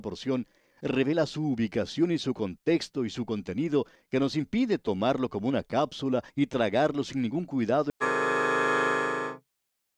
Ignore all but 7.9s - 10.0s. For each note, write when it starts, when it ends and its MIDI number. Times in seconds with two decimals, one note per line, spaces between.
8.01 9.31 48
8.01 9.31 51
8.01 9.31 54
8.01 9.31 68
8.01 9.31 69